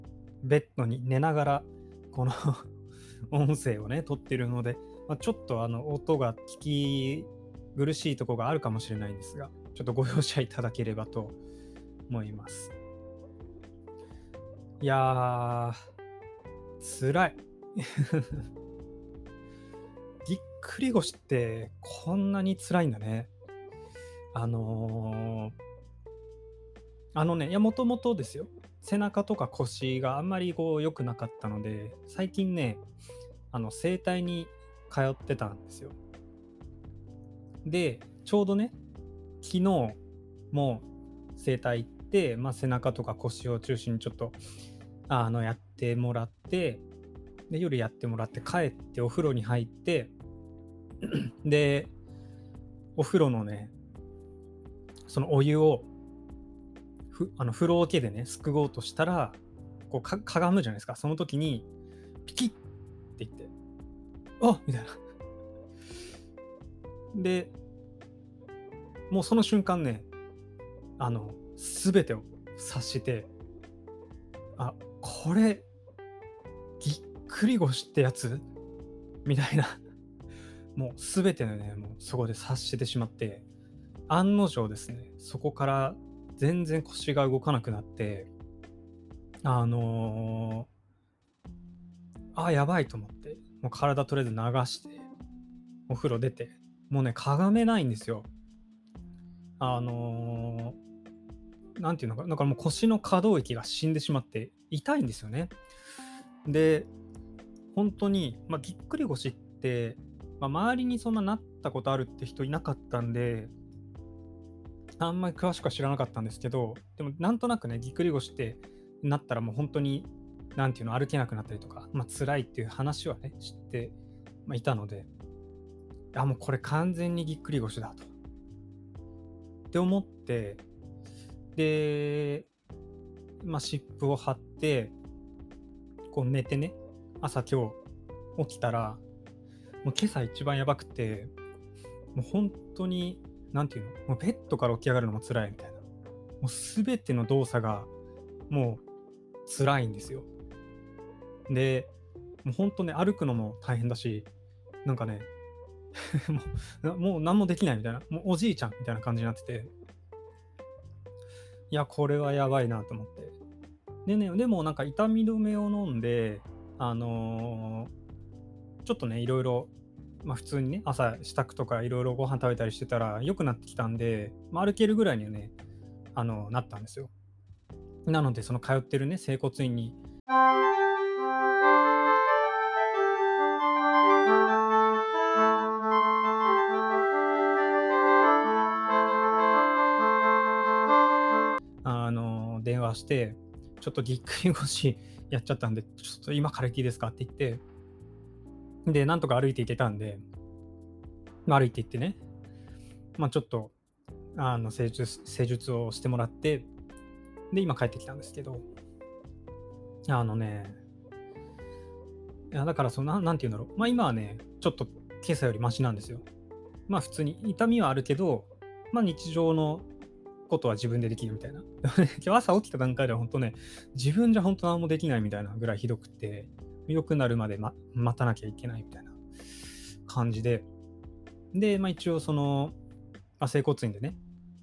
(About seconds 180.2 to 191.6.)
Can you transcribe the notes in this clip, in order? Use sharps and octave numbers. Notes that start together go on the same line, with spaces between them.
C4 G5
C6
G4
A5
G4 G5
A5
G4 G5
C4
G4
D4 C5
A4
A4
A4 D5
G5
A4
G5
A4
E5
G4 A5
G4
D4
D4 C6
G5
D4
C6
G4
D6
A3 G5
A3 A5
A4 A5
A4 A5
E4
A3
A3
A3
C6
A3
A3 A5
C6
G4
A5
A3
G5
G4 E5
D4
G4
D4 D5
G4 D5
C5
D4
C5
E4 A4
A3
A4
E4
A3 C5
A3 C5
A4
E4
C5
D4
D4
A3
A3
A3
A3
D4 C5
D4
A3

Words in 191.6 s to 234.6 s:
あの、電話して、ちょっとぎっくり腰やっちゃったんで、ちょっと今からいいですかって言って、で、なんとか歩いていけたんで、まあ、歩いていってね、まあ、ちょっと、あの施術、施術をしてもらって、で、今帰ってきたんですけど、あのね、いやだからそのな、んて言うんだろう。まあ今はね、ちょっと今朝よりマシなんですよ。まあ普通に痛みはあるけど、まあ日常のことは自分でできるみたいな。今日朝起きた段階では本当ね、自分じゃ本当何もできないみたいなぐらいひどくて、良くなるまで、ま、待たなきゃいけないみたいな感じで。で、まあ一応その、まあ、整骨院でね、